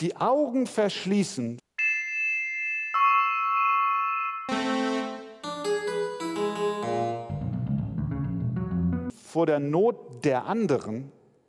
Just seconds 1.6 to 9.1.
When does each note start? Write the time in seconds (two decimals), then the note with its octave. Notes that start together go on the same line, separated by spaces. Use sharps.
1.78 A6 C7 E7
2.94 C#6 E6
3.57 D#7
4.49 A3 C4
5.44 D4
5.65 G#4
5.88 B4
6.20 E4
6.36 G#3
6.56 G#3
6.83 A#2
7.30 G1
7.41 B1
7.53 B1
7.66 C#2
7.78 A1
7.98 D2
8.11 C#3
8.24 A#1
8.40 E1
8.56 F#3
8.71 F2
8.93 B3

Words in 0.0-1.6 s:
die Augen verschließen